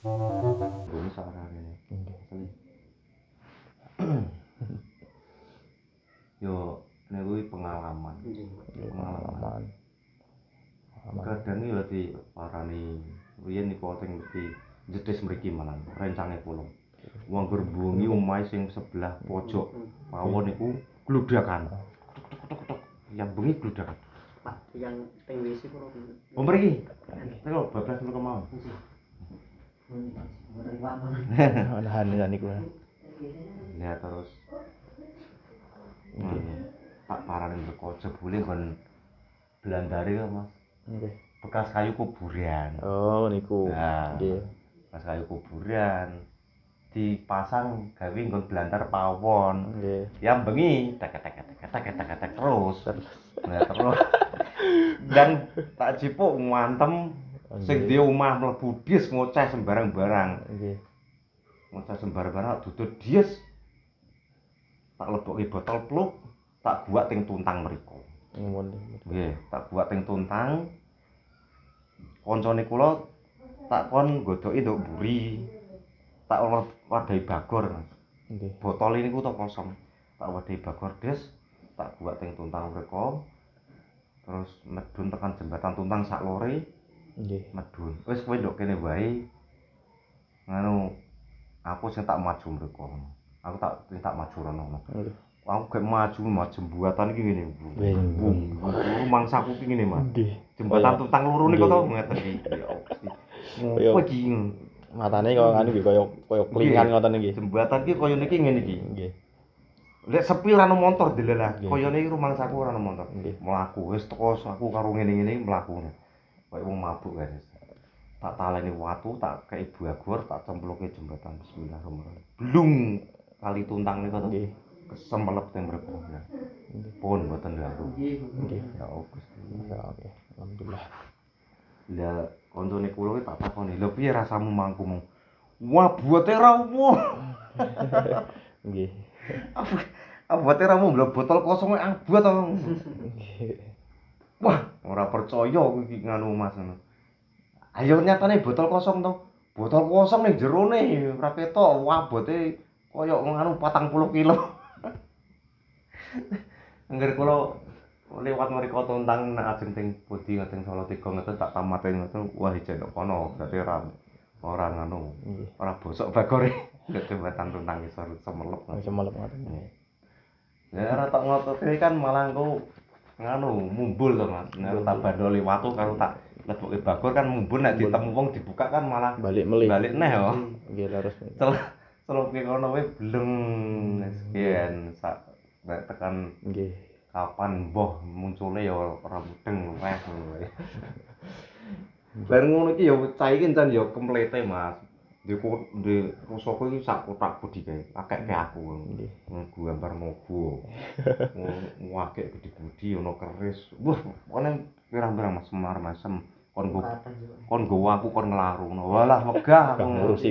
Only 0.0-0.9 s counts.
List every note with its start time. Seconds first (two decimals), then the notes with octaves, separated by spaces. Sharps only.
0.04 A2
0.17 A2
0.29 G2
0.42 B2
0.60 G2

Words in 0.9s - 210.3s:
nggone sarane. Nggih. Yo niku iki pengalaman. Pengalaman. Kadang yo di parani riyen niku teng di jetis mriki manan rencange kula. Wong gerbungi omahe sing sebelah pojok mawon niku gludakan. Yang bengi gludakan. Pak, yang teng WC kula. Oh mriki. Niku bablas mriko mawon. Nahan ya niku. Ya terus Nggih. Hmm, tak parani mriko jebule kon Belandari kok Mas. Nggih. Bekas kayu kuburan. Oh niku. Nah. Nggih. Bekas kayu kuburan dipasang gawe nggon belantar pawon. Nggih. Ya bengi tek tek tek tek tek tek tek terus. Nah, terus dan tak jipuk ngantem sing di omah mlebu dis ngoceh sembarang-barang. Nggih. Ngoceh sembarang-barang duduk dis. Tak lebokke botol pluk, tak buat ting tuntang mriku. Ngono. Nggih, tak buat ting tuntang. Koncone kula tak kon godoki nduk mburi. Tak ora wadahi bagor. Nggih. Botol ini ku kosong. Tak wadahi bagor des, tak buat ting tuntang mriku. Terus medun tekan jembatan tuntang sak lore, Nggih. medun. Wis kowe nduk kene wae. Nganu aku sing tak maju mriku. Aku tak tak maju rono. Nggih. Aku gak maju maju jembatan iki ngene. Wih. Bung, mangsaku ki ngene. Nggih. jembatan tuntang loro niku to ngeten iki. Ya Allah. Kaya Apa iki? matane nggih kaya kaya klingan ngoten iki. Jembatan ki kaya niki ngene iki. Nggih. Lek sepi ono motor dilelah. Kaya niki rumangsaku ora motor. Nggih. Mlaku wis teko aku karo ngene-ngene mlaku. Kaya wong mabuk guys. Tak taleni watu, tak kei bagor, tak cempluke jembatan bismillahirrahmanirrahim. Blung kali tuntang niku to. Nggih. Kesemplep teng mriku. Pun mboten ganggu. Nggih. Ya Gusti. Ya oke. Alhamdulillah. Lah kancane kula ki tak takoni, "Lho piye rasamu mangku?" Wah, buate ra umum. Nggih. Abote ra umum, lho botol kosong abot to. Wah, ora percaya aku iki nganu Mas ngono. Ayo nyatane botol kosong to. Botol kosong ning jerone ora ketok abote kaya nganu 40 kilo. Angger kula lewat mriko tuntang nek ajeng teng Budi ngeten Solo tiga ngeten tak tamatin ngeten wah ijen kono berarti ora ora nganu Nggih. ora bosok bagore jembatan tuntang isor semelep. Wis melep ngoten. Ya ora tok ngotot kan malah engko nganu mumbul to Mas. Nek tak bandoli watu karo tak lebokke bagor kan mumbul nek ditemu wong dibuka kan malah balik melih balik neh yo. nggih terus Cel celuke kono wae bleng sekian sak tekan nggih kapan mbah muncule ya ora mudeng weh ngono wae. Bar ngono iki ya cah iki encen ya kemplete Mas. Di di rusaku iki sak kotak budi kae, akeh ke aku. nggih Gambar mogo. Wakek gede budi ono keris. Wah, pokoknya pirang-pirang Mas semar masem kon go kon go aku kon nglarungno. Walah megah aku. Ngurusi